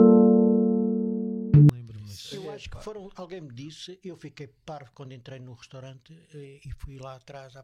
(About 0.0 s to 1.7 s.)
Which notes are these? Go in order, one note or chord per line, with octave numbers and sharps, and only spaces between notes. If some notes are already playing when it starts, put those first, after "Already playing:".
Already playing: G3 A#3 F4 A4
D3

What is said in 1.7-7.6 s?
lembro, mas Eu acho que foram, alguém me disse, eu fiquei parvo quando entrei no restaurante eh, e fui lá atrás à